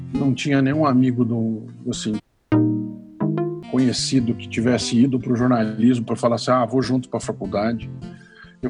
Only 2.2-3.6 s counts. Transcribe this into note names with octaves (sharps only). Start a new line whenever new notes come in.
A#2 G3 A#3 D#4
D#3 G#3 E4
F4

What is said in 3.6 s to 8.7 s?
conhecido que tivesse ido para o jornalismo para falar assim, ah, vou junto para a faculdade. Eu